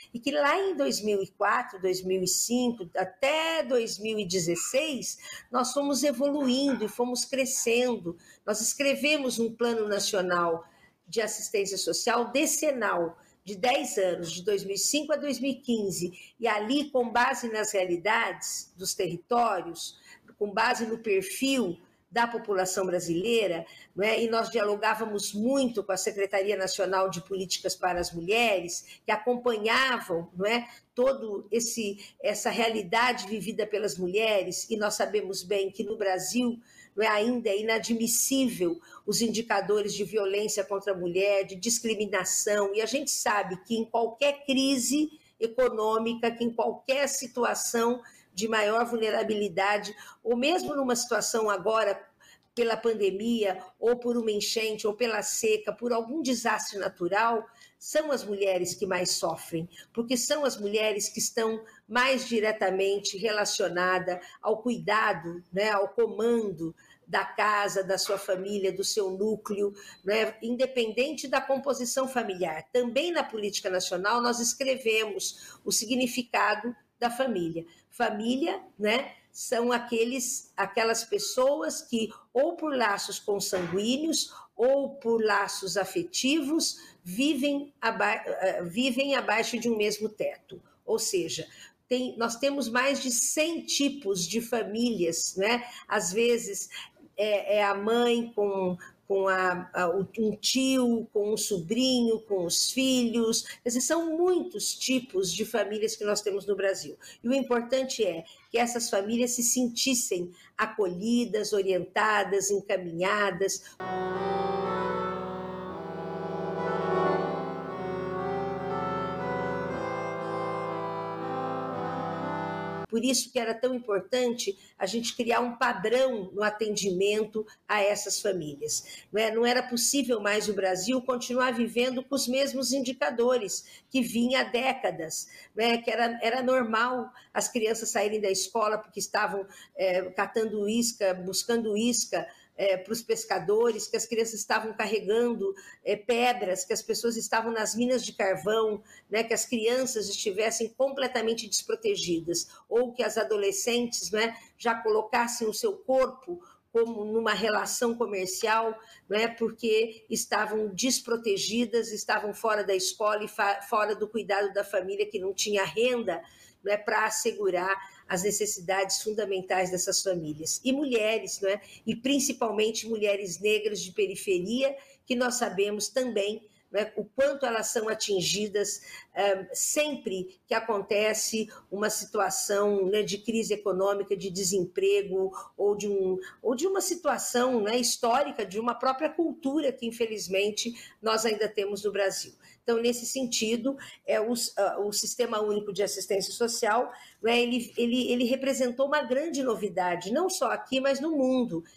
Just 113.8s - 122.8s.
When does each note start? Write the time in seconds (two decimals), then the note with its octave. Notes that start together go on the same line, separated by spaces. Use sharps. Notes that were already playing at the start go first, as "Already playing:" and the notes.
Already playing: E2 B2 F#3 F#4
114.14 G4
114.64 A4
114.76 B4
114.89 A4
115.65 F#2 E3 G3
116.58 B4
116.66 A4
116.79 F#4
116.91 F#4
117.04 D4
117.16 C4
117.67 E2 C3 F#3 F#4
118.17 G4
118.57 G4
118.68 A4
119.19 B4
119.69 A2 E3 G3 C5
120.20 C5
120.69 E4
121.20 C4
121.70 G2 E3 G3 B3
121.83 C4
121.96 B3
122.09 C4
122.21 D4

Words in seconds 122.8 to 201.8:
Por isso que era tão importante a gente criar um padrão no atendimento a essas famílias. Não, é, não era possível mais o Brasil continuar vivendo com os mesmos indicadores que vinha há décadas, né? que era, era normal as crianças saírem da escola porque estavam é, catando isca, buscando isca, é, para os pescadores, que as crianças estavam carregando é, pedras, que as pessoas estavam nas minas de carvão, né, que as crianças estivessem completamente desprotegidas, ou que as adolescentes né, já colocassem o seu corpo como numa relação comercial, né, porque estavam desprotegidas, estavam fora da escola e fora do cuidado da família que não tinha renda né, para assegurar as necessidades fundamentais dessas famílias. E mulheres, né, e principalmente mulheres negras de periferia, que nós sabemos também né, o quanto elas são atingidas é, sempre que acontece uma situação né, de crise econômica, de desemprego, ou de, um, ou de uma situação né, histórica, de uma própria cultura que, infelizmente, nós ainda temos no Brasil. Então, nesse sentido, é o, o Sistema Único de Assistência Social, né, ele, ele, ele representou uma grande novidade, não só aqui, mas no mundo.